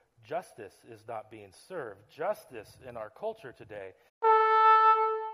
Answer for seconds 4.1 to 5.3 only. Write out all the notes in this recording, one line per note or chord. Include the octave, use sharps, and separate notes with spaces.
A4